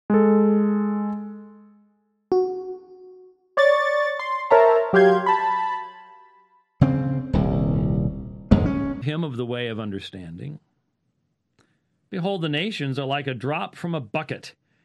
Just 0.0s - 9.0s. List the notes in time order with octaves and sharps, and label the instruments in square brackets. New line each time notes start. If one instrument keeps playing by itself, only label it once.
[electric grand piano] G#3 A4
[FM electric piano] F#4
[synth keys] C#5 D5 C#6 A6
C6
A#4 C5 C#5 E5 A5 A#5
F#3 G4 F5 C6 G6 G#6
A5 B5
[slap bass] C#3 C4
D#1 C2
G1 F2 G#2 G#3
C#4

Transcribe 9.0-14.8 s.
him of the way of understanding? Behold, the nations are like a drop from a bucket,